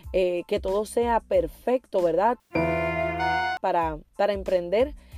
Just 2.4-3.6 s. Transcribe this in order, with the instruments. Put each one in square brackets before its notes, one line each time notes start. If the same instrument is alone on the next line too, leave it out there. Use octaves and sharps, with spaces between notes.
[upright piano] E2 B4 D7 [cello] F4 [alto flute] E5
[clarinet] F#5 [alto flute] A#5